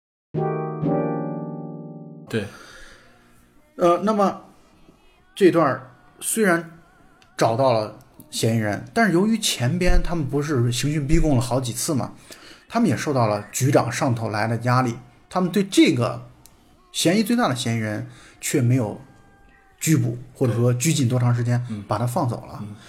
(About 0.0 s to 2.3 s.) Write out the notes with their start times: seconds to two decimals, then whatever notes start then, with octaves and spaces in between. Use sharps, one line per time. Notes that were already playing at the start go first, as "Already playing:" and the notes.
0.34 D#3 A3 D#4 F#4 G4
0.82 D#3 F3 A#3 C#4 D4 G4